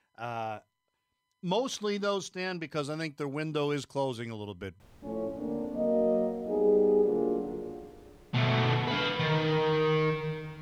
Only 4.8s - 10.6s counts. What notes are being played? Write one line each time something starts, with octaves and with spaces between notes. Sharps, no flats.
A2 F3 A3 C#4
D3 A#3 C4 D4
F#3 A#3 D#5
G3 B3 D#4 G#4
D3 F#3 A#3 D4 F4 G#4
B2 A3
B4 F5
D#3